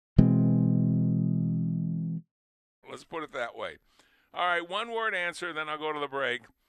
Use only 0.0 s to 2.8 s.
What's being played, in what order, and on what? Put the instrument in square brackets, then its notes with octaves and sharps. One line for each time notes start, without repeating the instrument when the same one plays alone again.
[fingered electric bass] B2 E3 G#3 C4